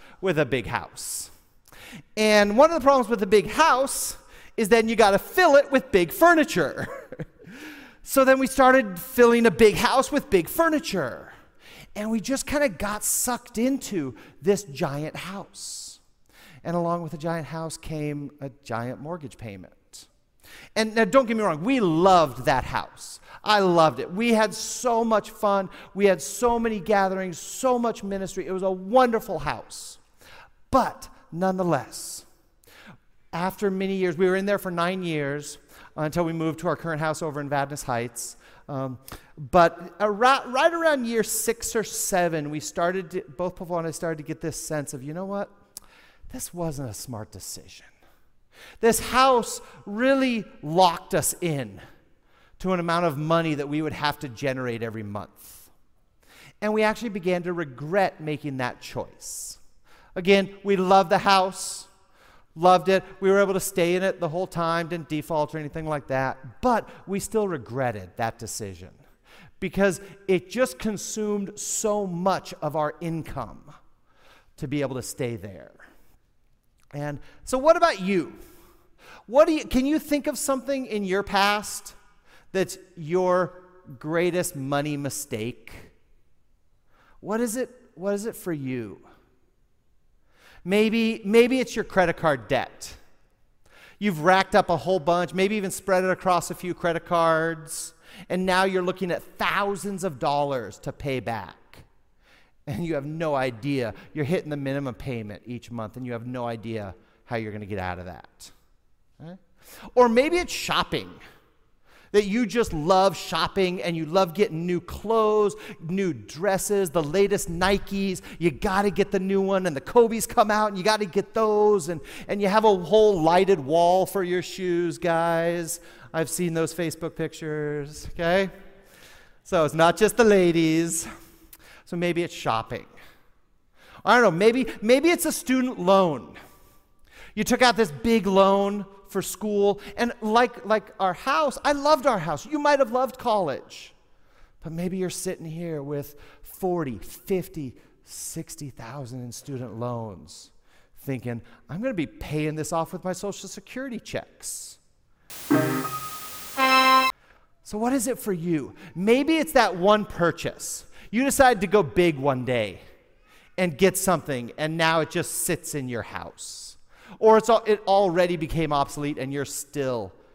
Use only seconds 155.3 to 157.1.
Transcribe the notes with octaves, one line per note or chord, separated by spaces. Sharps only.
C3 D#3 D#4
D#6
C4 C6 E6